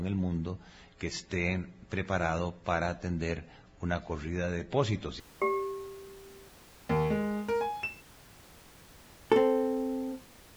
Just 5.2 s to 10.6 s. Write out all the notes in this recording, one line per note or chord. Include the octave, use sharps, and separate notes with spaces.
G4
D#2
G#3
A#4
G#5
E7
C4 A4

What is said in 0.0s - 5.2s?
en el mundo que esté preparado para atender una corrida de depósitos.